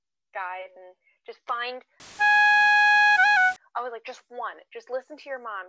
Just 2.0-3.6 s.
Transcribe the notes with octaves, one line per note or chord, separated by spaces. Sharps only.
G#5
F#5
G#5
F#5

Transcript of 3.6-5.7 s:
I was like just one. Just listen to your mom.